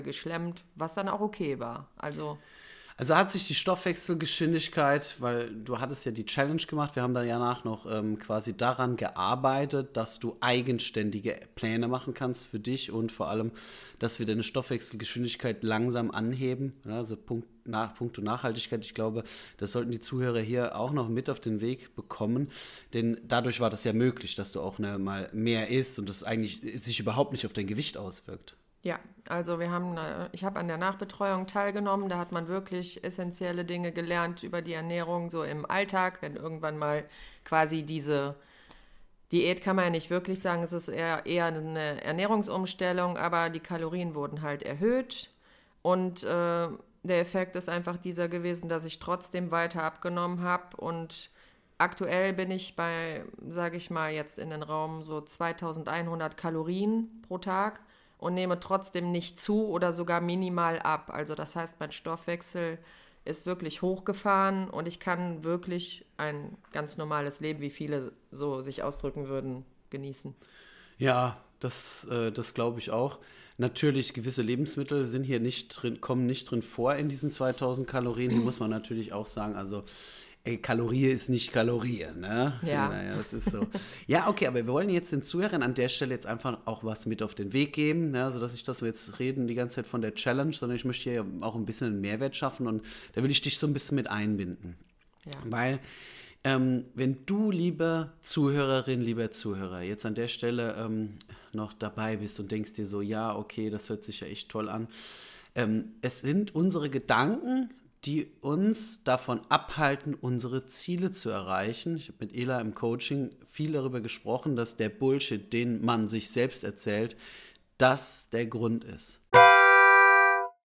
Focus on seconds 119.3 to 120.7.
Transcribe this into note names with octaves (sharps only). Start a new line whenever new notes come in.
G4 B4 F5